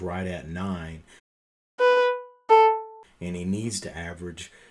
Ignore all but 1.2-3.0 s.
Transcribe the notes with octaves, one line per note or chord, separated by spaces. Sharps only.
B4
A4